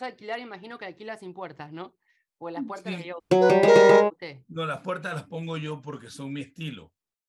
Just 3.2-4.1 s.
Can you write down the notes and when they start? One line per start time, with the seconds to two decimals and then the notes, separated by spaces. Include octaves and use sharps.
3.31 F#3
3.41 B4
3.50 G3
3.63 G#3 A#4
3.76 G3
3.89 G#3